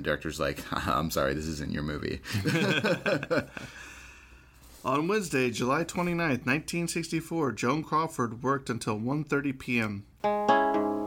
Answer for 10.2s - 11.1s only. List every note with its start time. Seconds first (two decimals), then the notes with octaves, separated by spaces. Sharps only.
10.24 G#3
10.48 C#4 E4 G#4
10.74 G#2